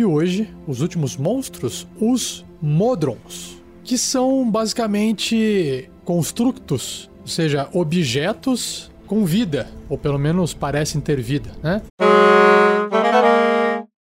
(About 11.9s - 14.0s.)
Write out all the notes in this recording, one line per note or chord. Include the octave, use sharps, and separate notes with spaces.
F#3 G#3
G3 A3
G#3 A#3
A3 B3
G#3 A#3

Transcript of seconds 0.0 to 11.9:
hoje, os últimos monstros, os Modrons, que são basicamente constructos, ou seja, objetos com vida, ou pelo menos parecem ter vida, né?